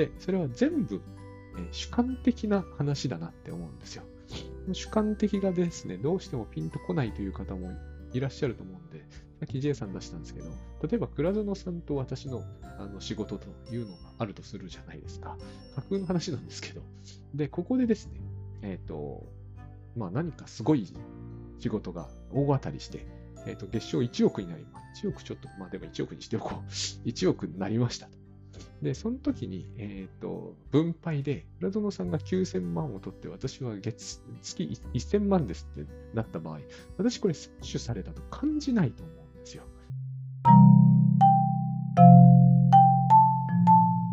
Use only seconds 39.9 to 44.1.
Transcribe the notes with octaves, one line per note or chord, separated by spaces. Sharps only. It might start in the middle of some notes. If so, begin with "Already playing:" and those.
Already playing: C3
C3 E3 G3 A#5
G5
C3 F3 F5
G5
A5
A#2 F3
A5